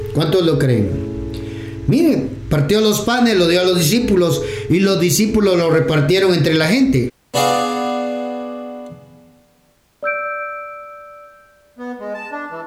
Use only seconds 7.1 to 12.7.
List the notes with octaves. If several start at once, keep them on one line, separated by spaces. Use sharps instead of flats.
B3 D4 F#4 G#4 D5 F5
D5 E6 G6 D7
B3
G#3
A5
D4
E3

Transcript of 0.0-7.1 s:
¿Cuántos lo creen? Mire, partió los panes, lo dio a los discípulos y los discípulos lo repartieron entre la gente.